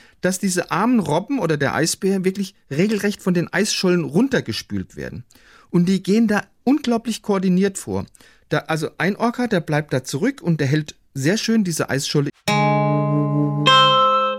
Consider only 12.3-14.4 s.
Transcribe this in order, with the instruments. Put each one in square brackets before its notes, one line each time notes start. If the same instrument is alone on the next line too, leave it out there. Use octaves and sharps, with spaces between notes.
[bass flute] D3 [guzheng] G#3
[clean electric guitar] C5 [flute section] E6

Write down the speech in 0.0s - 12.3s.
dass diese armen Robben oder der Eisbär wirklich regelrecht von den Eisschollen runtergespült werden. Und die gehen da unglaublich koordiniert vor. Da, also ein Orca, der bleibt da zurück und der hält sehr schön diese Eisscholle